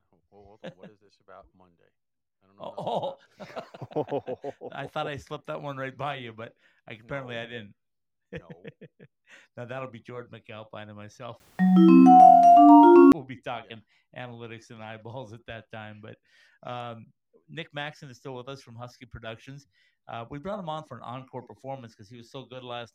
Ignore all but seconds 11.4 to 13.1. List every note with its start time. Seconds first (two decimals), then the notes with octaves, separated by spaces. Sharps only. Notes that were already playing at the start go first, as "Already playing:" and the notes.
11.59 F#3
11.76 E4
11.88 C4
12.06 F#5
12.20 F5
12.43 F5
12.57 D4
12.69 A#5
12.83 F4
12.96 C#4